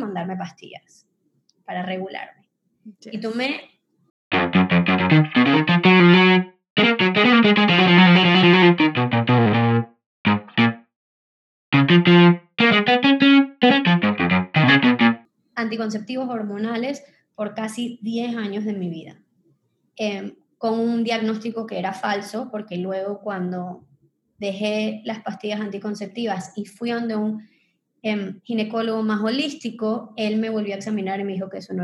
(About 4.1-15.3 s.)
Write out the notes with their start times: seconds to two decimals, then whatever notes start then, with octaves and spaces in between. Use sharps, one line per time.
4.34 F#2
4.38 F2
4.55 F#2
4.71 F2
4.88 F#2
5.00 F#2
5.11 D#3
5.37 B2
5.46 C#3
5.54 D#3
5.69 F3
5.85 F#3
6.00 F3
6.13 F#3
6.78 G#3
6.84 A#3
7.00 F#3
7.16 G#3
7.25 B3
7.32 A#3
7.44 G#3
7.58 G#3
7.70 F3
7.79 F#3
7.88 F3
7.98 F#3
8.07 F3
8.16 F#3
8.25 F3
8.35 F#3
8.44 F3
8.53 F#3
8.63 F3
8.80 D#3
8.97 B2
9.13 A#2
9.29 B2
9.38 A#2
9.46 G#2
9.54 A#2
10.27 G#2
10.59 A#2
11.74 C#3
11.90 F3
12.07 F3
12.60 A#3
12.72 G#3
12.88 B3
13.04 C#4
13.22 C#4
13.63 B3
13.71 C#4
13.87 F3
14.03 G#2
14.20 F2
14.31 F#2
14.56 D#3
14.63 B2
14.68 C#3
14.84 B2
15.01 A#2